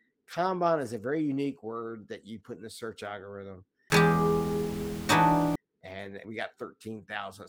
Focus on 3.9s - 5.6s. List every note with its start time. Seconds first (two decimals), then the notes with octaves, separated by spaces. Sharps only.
3.92 E2 G#3 G4
5.09 E3 D4 D#4 F#4